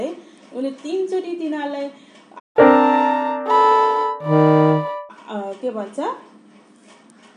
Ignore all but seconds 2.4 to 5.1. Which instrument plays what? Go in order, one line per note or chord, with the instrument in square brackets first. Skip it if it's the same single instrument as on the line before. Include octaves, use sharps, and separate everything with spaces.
[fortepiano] C4 D4 A#4 [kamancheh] A5 A#5
[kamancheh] A4 B5
[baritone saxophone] D#3 [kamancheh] D5 B5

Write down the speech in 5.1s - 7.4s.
के भन्छ?